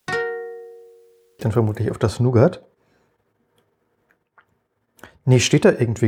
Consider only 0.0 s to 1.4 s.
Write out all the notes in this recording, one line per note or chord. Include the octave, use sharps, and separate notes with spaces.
F#4 A#4